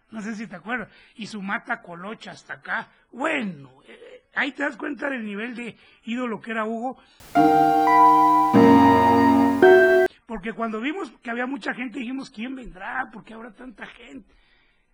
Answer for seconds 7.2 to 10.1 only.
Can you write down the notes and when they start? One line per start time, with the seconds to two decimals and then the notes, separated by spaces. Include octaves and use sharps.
7.35 D#3 F5 G5
7.87 B5
8.53 F#2 A#2 A#5
9.62 F#4 E5 G6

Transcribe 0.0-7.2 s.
No sé si te acuerdas. Y su mata colocha hasta acá. Bueno, eh, ahí te das cuenta del nivel de ídolo que era Hugo.